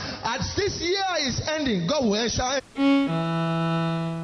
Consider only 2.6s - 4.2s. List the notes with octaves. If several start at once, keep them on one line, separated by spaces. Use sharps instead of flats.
C#4
E3